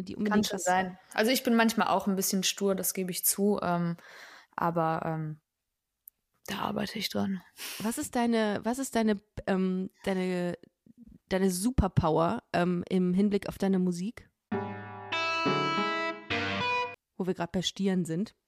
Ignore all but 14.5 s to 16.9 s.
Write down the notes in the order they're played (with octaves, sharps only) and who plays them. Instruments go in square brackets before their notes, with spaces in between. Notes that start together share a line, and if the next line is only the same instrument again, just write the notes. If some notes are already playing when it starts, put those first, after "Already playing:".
[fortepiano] G#2 G3
[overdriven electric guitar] E4
[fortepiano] D3 F#3 G#3
G#3
[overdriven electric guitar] G2 [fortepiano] A#3
[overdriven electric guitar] B4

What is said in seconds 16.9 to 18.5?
wo wir gerade bei Stieren sind?